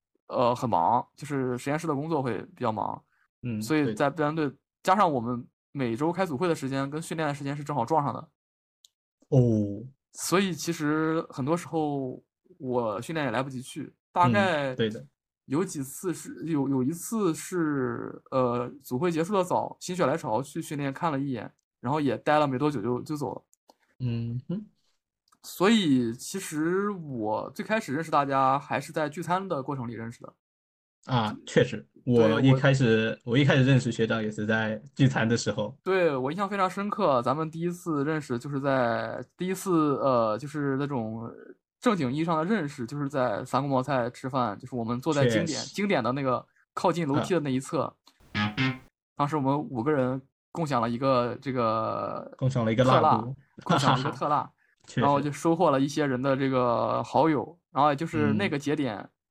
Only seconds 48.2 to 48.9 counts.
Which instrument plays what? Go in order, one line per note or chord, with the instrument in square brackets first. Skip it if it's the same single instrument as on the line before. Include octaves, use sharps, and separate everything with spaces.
[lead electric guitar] G#2
C3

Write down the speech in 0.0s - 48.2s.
呃很忙，就是实验室的工作会比较忙，嗯，所以在辩论队加上我们每周开组会的时间跟训练的时间是正好撞上的。哦，所以其实很多时候我训练也来不及去，大嗯概对的有几次是有有一次是呃组会结束的早，心血来潮去训练看了一眼，然后也待了没多久就就走了。嗯哼，所以其实我最开始认识大家还是在聚餐的过程里认识的。啊，确实，我一开始我一开始认识学长也是在聚餐的时候。对我印象非常深刻，咱们第一次认识就是在第一次呃，就是那种正经意义上的认识，就是在三国茅菜吃饭，就是我们坐在经典经典的那个靠近楼梯的那一侧，